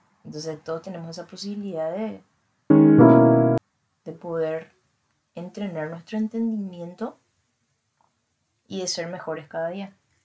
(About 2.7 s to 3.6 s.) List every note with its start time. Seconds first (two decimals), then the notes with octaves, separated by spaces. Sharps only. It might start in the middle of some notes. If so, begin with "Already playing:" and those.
Already playing: D#3 G#3 C#4
2.98 B2 A#3 C#4 E4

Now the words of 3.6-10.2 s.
de poder entrenar nuestro entendimiento y de ser mejores cada día,